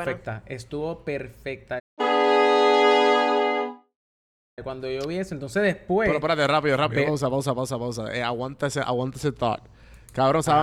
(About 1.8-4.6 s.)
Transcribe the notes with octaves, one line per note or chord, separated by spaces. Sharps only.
B3 D4 G#4